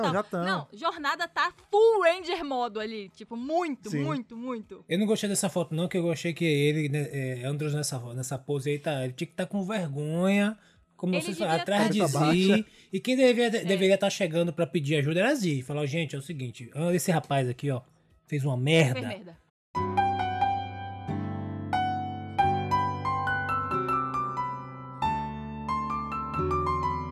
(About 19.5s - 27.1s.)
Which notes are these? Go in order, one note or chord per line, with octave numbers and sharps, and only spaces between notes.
G2 F#3 C4 B5
G5
F#5
G5
G2 D3 A3 C4 E4
F#5
G2 D3 F#3 B3 G5
B5
C6
F#6
E6
C3 F#3 C4 E6
E6
D6
D6
B5
D2 D3 A3 A5
C6
D6
E6
E2 D3 F#3 E6
D6
C6
B5